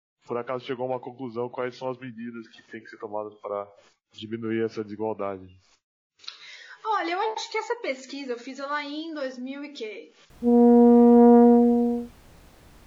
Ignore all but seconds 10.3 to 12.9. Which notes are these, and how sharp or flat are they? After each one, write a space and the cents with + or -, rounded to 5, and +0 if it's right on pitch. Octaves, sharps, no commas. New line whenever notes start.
A#3 +40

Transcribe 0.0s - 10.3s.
por acaso, chegou a uma conclusão, quais são as medidas que têm que ser tomadas para diminuir essa desigualdade. Olha, eu acho que essa pesquisa eu fiz ela em 2000 e que